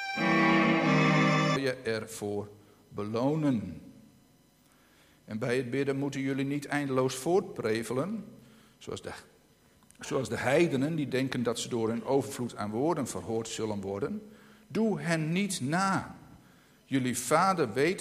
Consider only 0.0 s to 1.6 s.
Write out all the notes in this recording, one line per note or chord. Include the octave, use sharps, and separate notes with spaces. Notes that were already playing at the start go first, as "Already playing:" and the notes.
Already playing: G5
E3 G3 A#3 C#4
D#3 G3 C4 D5